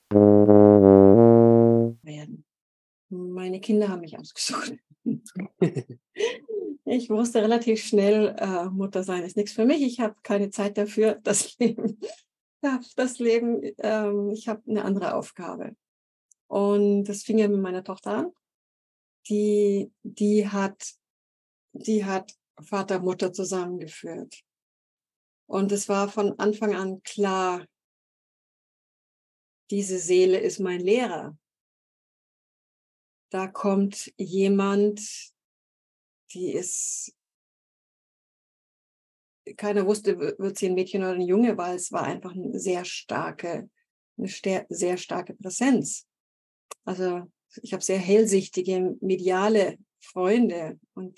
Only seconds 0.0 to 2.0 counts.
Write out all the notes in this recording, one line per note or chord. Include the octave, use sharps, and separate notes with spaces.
G#2
G#2
G2
A#2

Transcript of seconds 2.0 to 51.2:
werden. Meine Kinder haben mich ausgesucht. ich wusste relativ schnell, äh, Mutter sein ist nichts für mich. Ich habe keine Zeit dafür. Das Leben, das Leben, ähm, ich habe eine andere Aufgabe. Und das fing ja mit meiner Tochter an. Die, die hat, die hat Vater, Mutter zusammengeführt. Und es war von Anfang an klar, diese Seele ist mein Lehrer. Da kommt jemand, die ist, keiner wusste, wird sie ein Mädchen oder ein Junge, weil es war einfach eine sehr starke, eine sehr starke Präsenz. Also ich habe sehr hellsichtige, mediale Freunde und